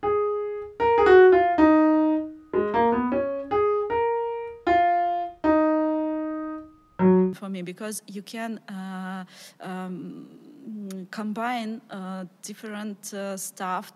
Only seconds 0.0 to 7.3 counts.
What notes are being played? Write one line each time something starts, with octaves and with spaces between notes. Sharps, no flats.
G#4
A#4
G#4
F#4
F4
D#4
G#3
A#3
B3
C#4
G#4
A#4
F4
D#4
F#3